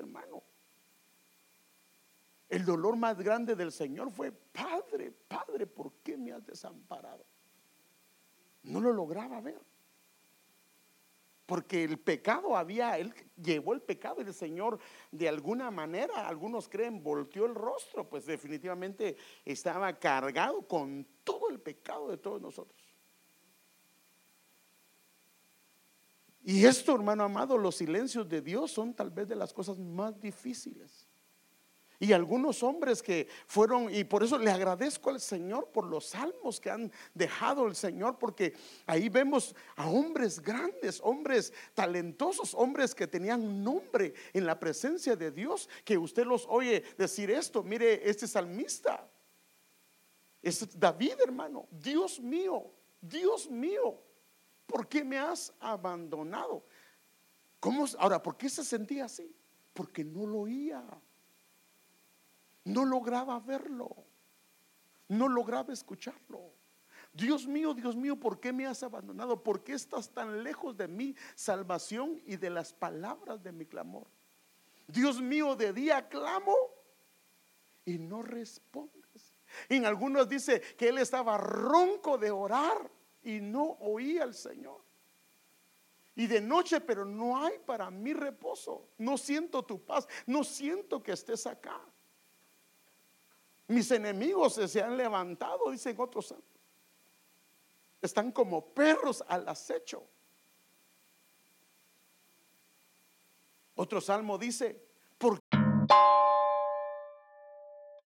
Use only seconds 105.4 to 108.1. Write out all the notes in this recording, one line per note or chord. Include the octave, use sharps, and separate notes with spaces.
D2 G#2
D5 G#5 C6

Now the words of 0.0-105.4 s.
hermano? El dolor más grande del Señor fue, Padre, Padre, ¿por qué me has desamparado? No lo lograba ver. Porque el pecado había, él llevó el pecado y el Señor de alguna manera, algunos creen, volteó el rostro, pues definitivamente estaba cargado con todo el pecado de todos nosotros. Y esto, hermano amado, los silencios de Dios son tal vez de las cosas más difíciles. Y algunos hombres que fueron, y por eso le agradezco al Señor por los salmos que han dejado el Señor, porque ahí vemos a hombres grandes, hombres talentosos, hombres que tenían nombre en la presencia de Dios, que usted los oye decir esto, mire, este salmista, es David hermano, Dios mío, Dios mío, ¿por qué me has abandonado? ¿Cómo, ahora, ¿por qué se sentía así? Porque no lo oía. No lograba verlo. No lograba escucharlo. Dios mío, Dios mío, ¿por qué me has abandonado? ¿Por qué estás tan lejos de mi salvación y de las palabras de mi clamor? Dios mío, de día clamo y no respondes. En algunos dice que él estaba ronco de orar y no oía al Señor. Y de noche, pero no hay para mí reposo. No siento tu paz, no siento que estés acá. Mis enemigos se han levantado, dicen otros. Están como perros al acecho. Otro salmo dice, ¿por